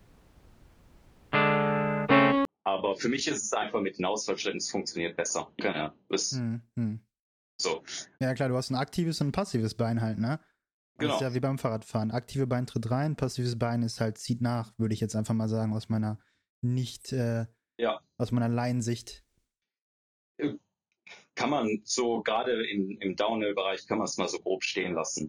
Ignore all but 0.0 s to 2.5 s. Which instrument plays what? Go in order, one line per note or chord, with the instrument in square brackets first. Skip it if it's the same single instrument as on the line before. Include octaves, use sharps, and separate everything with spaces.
[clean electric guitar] D3 G#3 D4
[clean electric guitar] C#3 A3 C4 [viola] C#4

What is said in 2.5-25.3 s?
Aber für mich ist es einfach mit den Ausfallschritten, es funktioniert besser. Ist hm, hm. so. Ja klar, du hast ein aktives und ein passives Bein halt, ne? Genau. Das ist ja wie beim Fahrradfahren. Aktive Bein tritt rein, passives Bein ist halt zieht nach, würde ich jetzt einfach mal sagen, aus meiner nicht, äh, ja. aus meiner Laiensicht. Äh, kann man so gerade im, im Downhill-Bereich kann man es mal so grob stehen lassen.